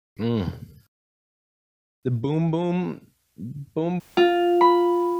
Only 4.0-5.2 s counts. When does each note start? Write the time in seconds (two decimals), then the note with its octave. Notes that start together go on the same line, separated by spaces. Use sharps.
4.17 F4
4.61 B5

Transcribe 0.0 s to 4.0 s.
Mm. The boom boom boom